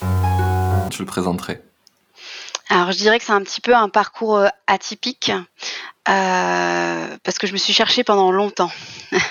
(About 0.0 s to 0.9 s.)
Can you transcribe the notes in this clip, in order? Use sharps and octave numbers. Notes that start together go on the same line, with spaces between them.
F#2
G#5
F#4
G2